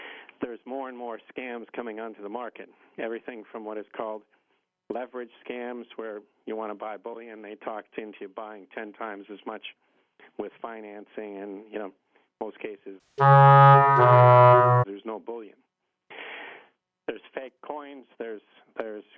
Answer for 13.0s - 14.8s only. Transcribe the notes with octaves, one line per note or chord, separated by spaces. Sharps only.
C#3
B2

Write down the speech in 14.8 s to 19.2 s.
there's no bullion. There's fake coins, there's, there's